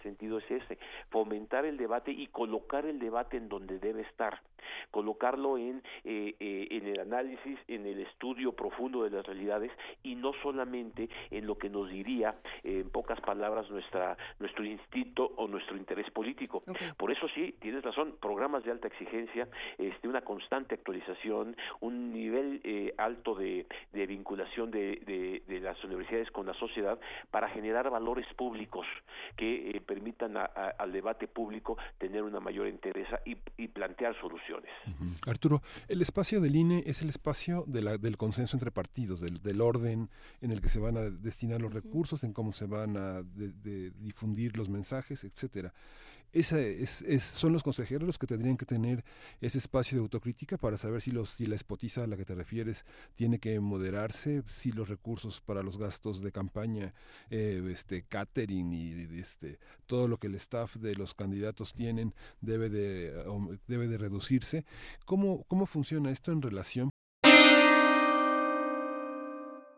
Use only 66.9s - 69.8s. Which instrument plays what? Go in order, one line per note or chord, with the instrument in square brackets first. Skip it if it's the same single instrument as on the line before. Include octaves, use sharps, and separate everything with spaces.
[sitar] C4 D4 D#4